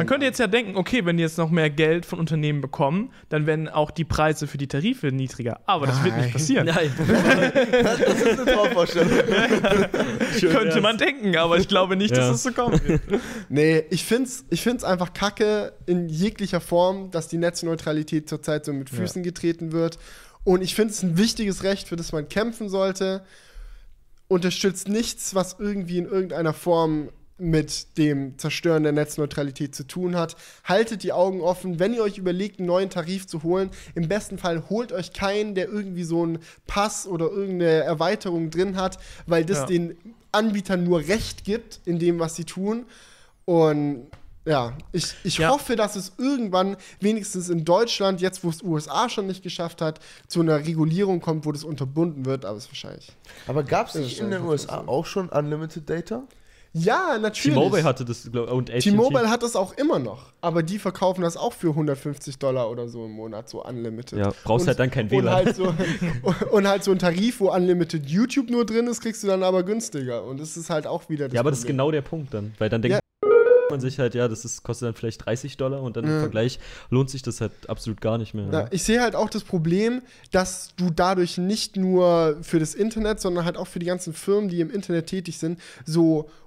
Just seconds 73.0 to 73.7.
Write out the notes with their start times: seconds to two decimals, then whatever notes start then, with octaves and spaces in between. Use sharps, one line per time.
73.23 G#4
73.31 A#4
73.46 B4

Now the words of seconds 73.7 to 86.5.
man sich halt, ja, das ist, kostet dann vielleicht 30 Dollar und dann Ja. im Vergleich lohnt sich das halt absolut gar nicht mehr. Ja, ich sehe halt auch das Problem, dass du dadurch nicht nur für das Internet, sondern halt auch für die ganzen Firmen, die im Internet tätig sind, so